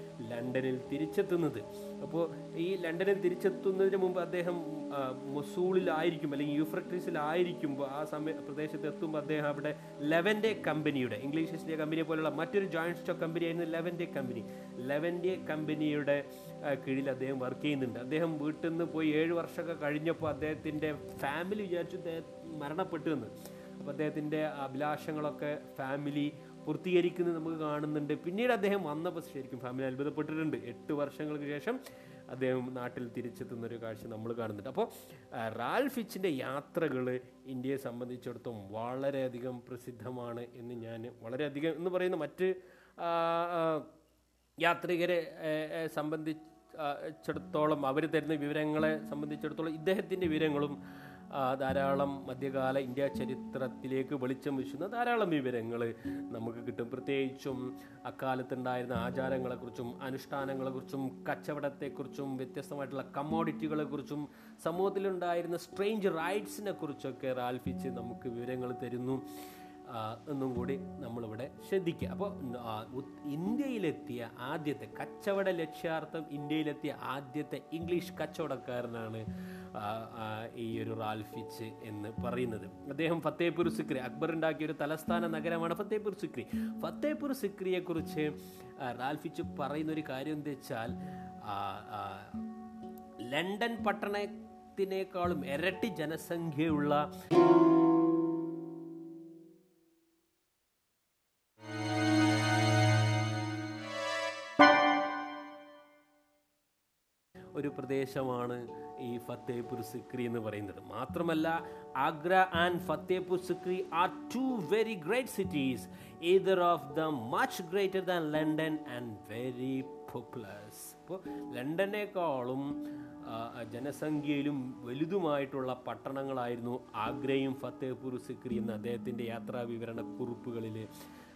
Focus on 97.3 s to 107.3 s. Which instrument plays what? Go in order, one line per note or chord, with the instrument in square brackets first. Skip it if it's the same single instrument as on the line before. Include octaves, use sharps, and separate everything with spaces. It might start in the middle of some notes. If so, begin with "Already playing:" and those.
[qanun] E3 F#3 C#4 F4
[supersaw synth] A2 D#4 F#5 C7
C#5 D5 E5 B5
[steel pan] D4 D5 F#5 G5 B5 C6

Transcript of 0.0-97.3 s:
ലണ്ടനിൽ തിരിച്ചെത്തുന്നത്. അപ്പോൾ ഈ ലണ്ടനിൽ തിരിച്ചെത്തുന്നതിന് മുമ്പ് അദ്ദേഹം മൊസൂളിലായിരിക്കും അല്ലെങ്കിൽ യൂഫ്രട്ടീസിലായിരിക്കുമ്പോൾ ആ സമയ പ്രദേശത്ത് എത്തുമ്പോൾ അദ്ദേഹം അവിടെ ലെവന്റെ കമ്പനിയുടെ ഇംഗ്ലീഷ് ഈസ്റ്റ് കമ്പനിയെ പോലുള്ള മറ്റൊരു ജോയിന്റ് സ്റ്റോക്ക് കമ്പനി ആയിരുന്നു ലെവന്റെ കമ്പനി. ലെവന്റെ കമ്പനിയുടെ കീഴിൽ അദ്ദേഹം വർക്ക് ചെയ്യുന്നുണ്ട്. അദ്ദേഹം വീട്ടിൽ നിന്ന് പോയി ഏഴ് വർഷമൊക്കെ കഴിഞ്ഞപ്പോൾ അദ്ദേഹത്തിന്റെ ഫാമിലി വിചാരിച്ചു അദ്ദേഹം മരണപ്പെട്ടു എന്ന് അപ്പോൾ അദ്ദേഹത്തിന്റെ അഭിലാഷങ്ങളൊക്കെ ഫാമിലി പൂർത്തീകരിക്കുന്നത് നമുക്ക് കാണുന്നുണ്ട്. പിന്നീട് അദ്ദേഹം വന്നപ്പോൾ ശരിക്കും ഫാമിലി അത്ഭുതപ്പെട്ടിട്ടുണ്ട്. എട്ട് വർഷങ്ങൾക്ക് ശേഷം അദ്ദേഹം നാട്ടിൽ തിരിച്ചെത്തുന്ന ഒരു കാഴ്ച നമ്മൾ കാണുന്നുണ്ട്. അപ്പോൾ റാൽഫിച്ചിന്റെ യാത്രകൾ ഇന്ത്യയെ സംബന്ധിച്ചിടത്തോളം വളരെയധികം പ്രസിദ്ധമാണ് എന്ന് ഞാൻ വളരെയധികം എന്ന് പറയുന്ന മറ്റ് യാത്രികരെ സംബന്ധിച്ചിടത്തോളം അവർ തരുന്ന വിവരങ്ങളെ സംബന്ധിച്ചിടത്തോളം ഇദ്ദേഹത്തിന്റെ വിവരങ്ങളും ധാരാളം മധ്യകാല ഇന്ത്യ ചരിത്രത്തിലേക്ക് വെളിച്ചം വീശുന്ന ധാരാളം വിവരങ്ങൾ നമുക്ക് കിട്ടും. പ്രത്യേകിച്ചും അക്കാലത്തുണ്ടായിരുന്ന ആചാരങ്ങളെക്കുറിച്ചും അനുഷ്ഠാനങ്ങളെക്കുറിച്ചും കച്ചവടത്തെക്കുറിച്ചും വ്യത്യസ്തമായിട്ടുള്ള കമ്മോഡിറ്റികളെക്കുറിച്ചും സമൂഹത്തിലുണ്ടായിരുന്ന സ്ട്രേഞ്ച് റൈറ്റ്സിനെ കുറിച്ചൊക്കെ റാൽഫിച്ച് നമുക്ക് വിവരങ്ങൾ തരുന്നു. എന്നും കൂടി നമ്മളിവിടെ ശ്രദ്ധിക്കുക. അപ്പോൾ ഇന്ത്യയിലെത്തിയ ആദ്യത്തെ കച്ചവട ലക്ഷ്യാർത്ഥം ഇന്ത്യയിലെത്തിയ ആദ്യത്തെ ഇംഗ്ലീഷ് കച്ചവടക്കാരനാണ് ഈ ഒരു റാൽഫിച്ച് എന്ന് പറയുന്നത്. അദ്ദേഹം ഫത്തേപൂർ സിക്രി അക്ബർ ഉണ്ടാക്കിയ ഒരു തലസ്ഥാന നഗരമാണ് ഫത്തേപൂർ സിക്രി. ഫത്തേപൂർ സിക്രിയെക്കുറിച്ച് റാൽഫിച്ച് പറയുന്നൊരു കാര്യം എന്താ വെച്ചാൽ ലണ്ടൻ പട്ടണത്തിനേക്കാളും ഇരട്ടി ജനസംഖ്യയുള്ള